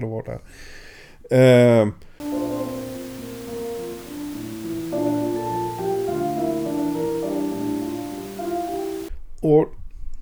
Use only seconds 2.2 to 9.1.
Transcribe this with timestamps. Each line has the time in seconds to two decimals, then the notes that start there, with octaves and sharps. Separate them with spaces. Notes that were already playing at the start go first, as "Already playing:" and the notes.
Already playing: D4
2.32 A#2 C5
2.41 D5
2.50 C4 C5
2.61 A#3
2.90 A#2
3.18 A#3
3.47 A#3
3.77 F3
4.05 D4
4.34 A2
4.63 E3
4.92 A#2 D4 D5
5.20 A#2
5.35 A4 A5
5.50 F3
5.78 F3 G4 G5
6.07 D2 F4 F5
6.36 A#3 E4 E5
6.65 E3 D4 D5
6.95 E3 A#4
7.23 G3 D4 D5
7.51 A2 D4 D5
7.81 F4
8.10 G3
8.38 E4 F4 F5
8.67 E4 G4 G5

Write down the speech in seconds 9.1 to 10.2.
Och